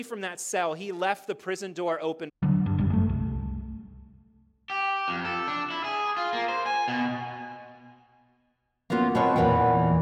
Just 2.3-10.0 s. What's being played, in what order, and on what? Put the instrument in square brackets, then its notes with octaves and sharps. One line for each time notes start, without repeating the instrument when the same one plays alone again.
[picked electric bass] D3 F#3
G2
G#1 F#2 G3
G#3 A3
C2
[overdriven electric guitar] G4
F2
A4
D4
E4
G#4
F4
A#3
C5
G#5
B2
[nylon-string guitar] A#3 B3 C#4 F4 F#4
B2 C4 F4 F#4 C#5
E2 A#2 E3 B4 F#5 G5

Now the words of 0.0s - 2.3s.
from that cell, he left the prison door open